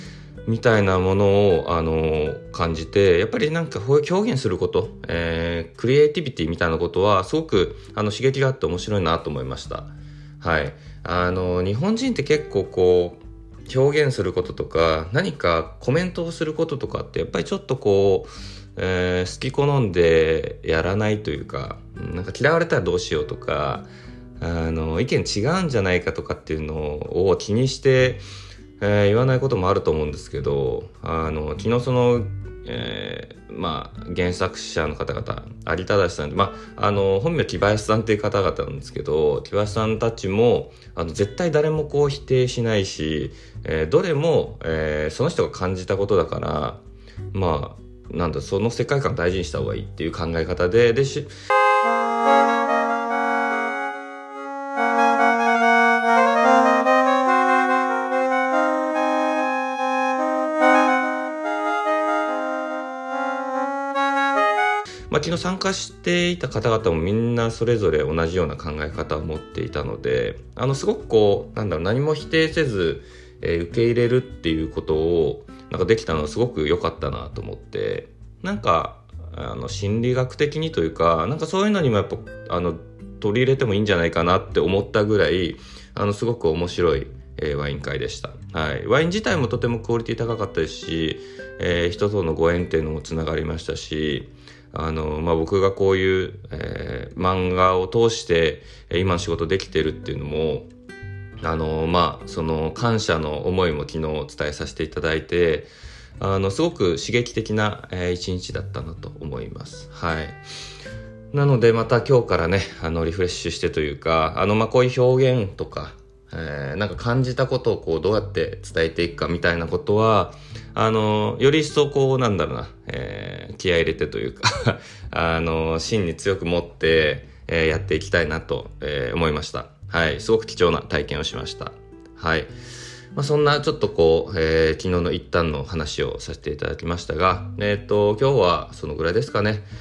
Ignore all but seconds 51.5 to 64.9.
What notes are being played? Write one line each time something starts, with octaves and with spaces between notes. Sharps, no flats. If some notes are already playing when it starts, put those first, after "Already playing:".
Already playing: G#4 C5
A#3
C#4 C#5
C#5
A#3 D#5
F5
C#4 F#5
G#4
C#4
C#4
A#3 F#5
G#5
A#3 F#5
G#5
F#5
F5
A#3 F#5
A#3
A#4
C5
C#5
D#5
C4 F5
D#5
C4 D#5
C#5
F#4 C5
C5
C4 C5
A#4
C4 C5
F#5
D#4 F5
C4 G#5
C4
C4
D#4
C4 F#5
G#5
F#5
D#4
G#4 F5
F5
D#4 D#5
F5
C4
C4
C#4
C#4
C#4 C#5
C#5
G#4 D#5
F#5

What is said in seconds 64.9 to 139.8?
まあ、昨日参加していた方々もみんなそれぞれ同じような考え方を持っていたので、あの、すごくこう、なんだろう、何も否定せず、えー、受け入れるっていうことを、なんかできたのはすごく良かったなと思って、なんか、あの、心理学的にというか、なんかそういうのにもやっぱ、あの、取り入れてもいいんじゃないかなって思ったぐらい、あの、すごく面白い、えー、ワイン会でした。はい。ワイン自体もとてもクオリティ高かったですし、えー、人とのご縁っていうのもつながりましたし、あの、まあ、僕がこういう、えー、漫画を通して、今の仕事できてるっていうのも、あの、まあ、その感謝の思いも昨日伝えさせていただいて、あの、すごく刺激的な、えー、一日だったなと思います。はい。なのでまた今日からね、あの、リフレッシュしてというか、あの、まあ、こういう表現とか、えー、なんか感じたことをこうどうやって伝えていくかみたいなことは、あの、より一層こうなんだろうな、えー、気合入れてというかあの、芯に強く持って、えー、やっていきたいなと、えー、思いました。はい、すごく貴重な体験をしました。はい。まあ、そんなちょっとこう、えー、昨日の一旦の話をさせていただきましたが、えっ、ー、と、今日はそのぐらいですかね。